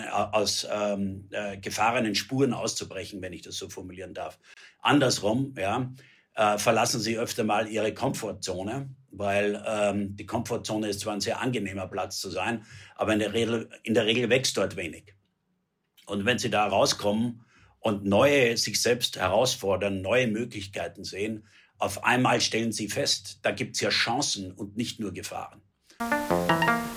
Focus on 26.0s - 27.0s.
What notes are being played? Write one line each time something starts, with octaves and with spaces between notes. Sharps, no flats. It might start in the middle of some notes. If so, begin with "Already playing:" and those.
Already playing: A#3
D4
F2
E3 A#5
A#5
A#3